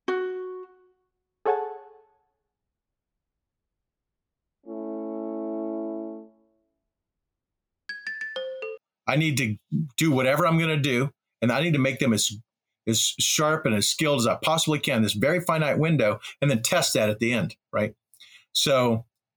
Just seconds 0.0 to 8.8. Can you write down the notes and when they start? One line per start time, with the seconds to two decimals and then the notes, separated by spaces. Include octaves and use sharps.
0.08 F#4
1.46 G#4 A4 C#5 F#5 G#5 A5
4.67 A3 C#4 E4
7.89 G#6
8.07 A6
8.21 A6
8.36 C5
8.62 A4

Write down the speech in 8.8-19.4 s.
I need to do whatever I'm going to do, and I need to make them as as sharp and as skilled as I possibly can. This very finite window, and then test that at the end, right? So,